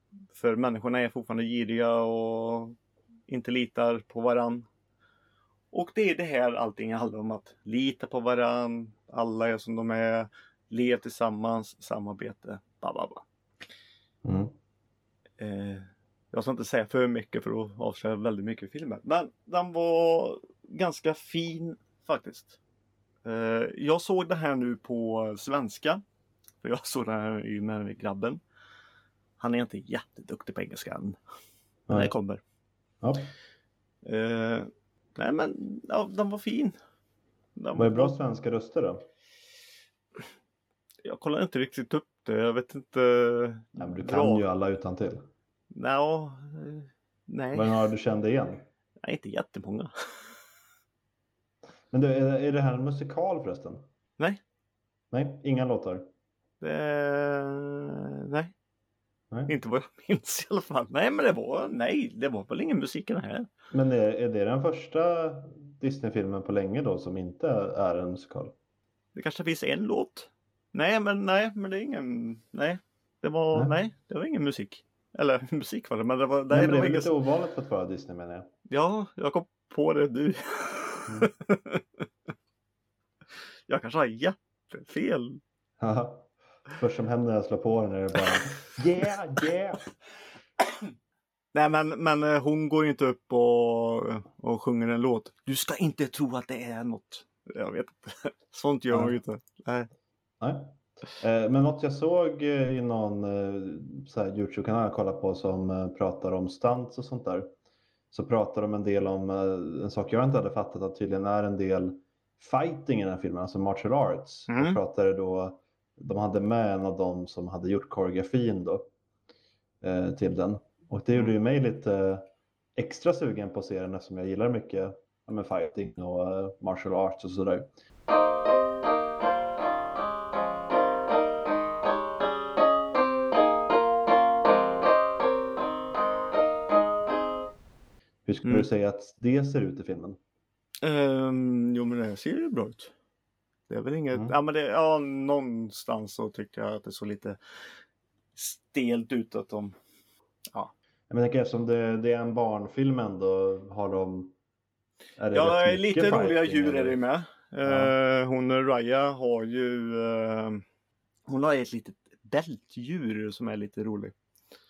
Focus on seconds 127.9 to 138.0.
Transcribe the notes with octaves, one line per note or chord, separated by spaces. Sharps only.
A#3 D#4 G4 C5 D#5
C4 G4 C5 D#5
A#3 D#4 G4 A#4
G3 A#3 F4 C5
D#3 G3 C#4 F4
G#3 C#4 G4
F3 G#3 C#4
D#3 G3 C4 F4 A#4
G3 A#3 D#4 A#4
D#3 G#3 D#4
G#3 D#4 G4 C#5
G3 C#4 G#4
C#4 G#4 D#5
C4 G4 C5
A#3 D#4 G#4
A#3 F4 A#4
A#3 C#4 F4 A#4
F3 G#3 C4 G4 A#4
C#4 G4 C5 D#5
C4 G4 A#4 C#5
D#3 G#3 C4
D#3 G#3 C4 D#4
A#3 D#4 A#4 D#5
G#3 D#4 G#4 D#5
C4 D#4 G#4